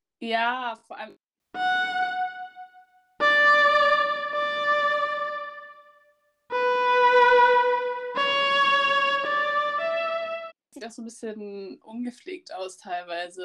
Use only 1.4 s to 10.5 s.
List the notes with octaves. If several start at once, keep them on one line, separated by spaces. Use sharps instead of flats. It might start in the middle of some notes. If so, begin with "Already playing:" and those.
F#5
D5
D5
B4
C#5
D5
E5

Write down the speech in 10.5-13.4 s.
sieht das so ein bisschen ungepflegt aus teilweise.